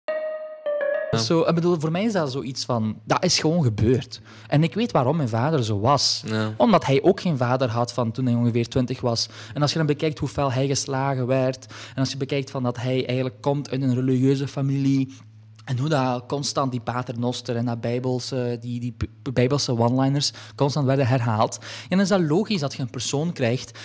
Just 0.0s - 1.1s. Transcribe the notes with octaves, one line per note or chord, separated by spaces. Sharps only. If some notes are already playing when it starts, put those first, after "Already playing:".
D#5
D5
C#5
D#5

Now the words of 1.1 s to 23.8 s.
of zo. Ik bedoel, voor mij is dat zoiets van, dat is gewoon gebeurd. En ik weet waarom mijn vader zo was. Ja. Omdat hij ook geen vader had van toen hij ongeveer 20 was. En als je dan bekijkt hoe fel hij geslagen werd, en als je bekijkt van dat hij eigenlijk komt uit een religieuze familie, en hoe dat constant die paternoster en dat bijbelse, die, die bijbelse one-liners constant werden herhaald, ja, dan is dat logisch dat je een persoon krijgt